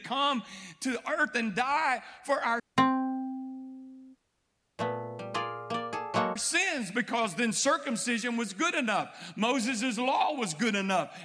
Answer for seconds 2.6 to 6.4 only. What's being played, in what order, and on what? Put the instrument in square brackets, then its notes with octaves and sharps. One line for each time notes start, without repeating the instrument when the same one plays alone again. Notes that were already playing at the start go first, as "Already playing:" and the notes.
[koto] C4
A#2 A3 B3
G3
F4 G#4 A#4 D5
A#3 D5
G#4 A4
F#3 G#3 A#3 F#4 A4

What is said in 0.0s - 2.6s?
come to earth and die for our